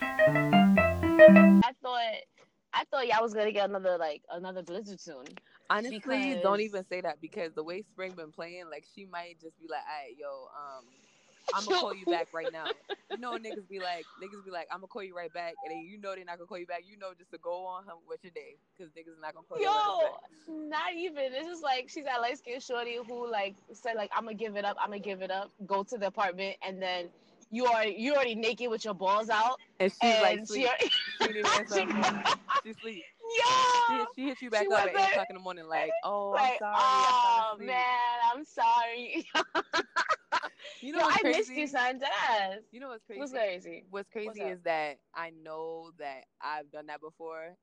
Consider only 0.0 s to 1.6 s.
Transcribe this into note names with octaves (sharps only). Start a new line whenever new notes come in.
C4 E5
D#5
D3
E5
G3 F5
F2 E5
E4
D#5
G3
E5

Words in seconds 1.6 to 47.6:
I thought I thought y'all was gonna get another like another blizzard soon. Honestly, because- don't even say that because the way Spring been playing, like she might just be like, "All right, yo, um, I'm gonna call you back right now." You know, niggas be like, niggas be like, "I'm gonna call you right back," and then you know they're not gonna call you back. You know, just to go on hum- with your day because niggas not gonna call you right Yo, not even. It's just like she's that light skinned shorty who like said like I'm gonna give it up. I'm gonna give it up. Go to the apartment and then you are you already naked with your balls out And she's and like, she, sleep. She didn't even answer her phone. She sleep. She, yo. she hit you back up at eight o'clock in the morning, like, "Oh, like, I'm sorry, oh fell asleep." man, I'm sorry. You know Yo, what's I crazy? missed you, son. You know what's crazy? What's crazy? What's crazy up? is that I know that I've done that before.